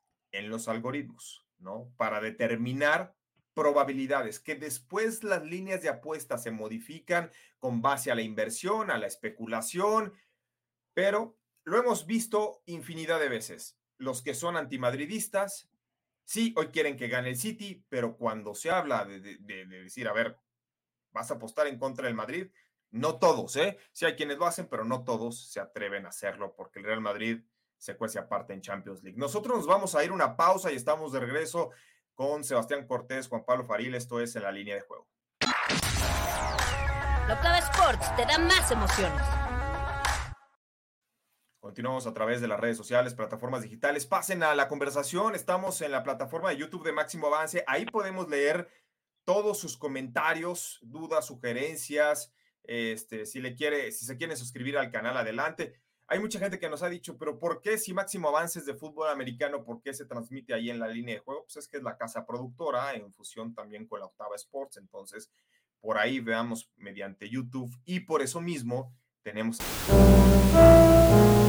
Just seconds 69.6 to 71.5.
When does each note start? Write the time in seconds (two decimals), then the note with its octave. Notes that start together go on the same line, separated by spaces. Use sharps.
69.88 B1 G3
70.54 A#1 E4
71.07 A#2 G#3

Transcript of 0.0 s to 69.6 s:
en los algoritmos, ¿no? Para determinar probabilidades, que después las líneas de apuesta se modifican con base a la inversión, a la especulación, pero lo hemos visto infinidad de veces. Los que son antimadridistas Sí, hoy quieren que gane el City, pero cuando se habla de, decir, a ver, vas a apostar en contra del Madrid, no todos, ¿eh? Sí hay quienes lo hacen, pero no todos se atreven a hacerlo porque el Real Madrid se cuece aparte en Champions League. Nosotros nos vamos a ir una pausa y estamos de regreso con Sebastián Cortés, Juan Pablo Faril, esto es en la línea de juego. Sports te da más emociones. Continuamos a través de las redes sociales, plataformas digitales. Pasen a la conversación. Estamos en la plataforma de YouTube de Máximo Avance. Ahí podemos leer todos sus comentarios, dudas, sugerencias. Este, si le quiere, si se quiere suscribir al canal, adelante. Hay mucha gente que nos ha dicho, pero ¿por qué si Máximo Avances de fútbol americano, por qué se transmite ahí en la línea de juego? Pues es que es la casa productora en fusión también con la Octava Sports. Entonces, por ahí veamos mediante YouTube y por eso mismo tenemos